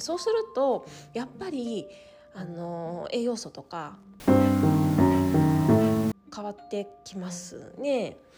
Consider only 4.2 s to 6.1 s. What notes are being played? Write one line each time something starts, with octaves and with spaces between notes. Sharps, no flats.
G2 C4
D#3
F#2
D#3
A2 A3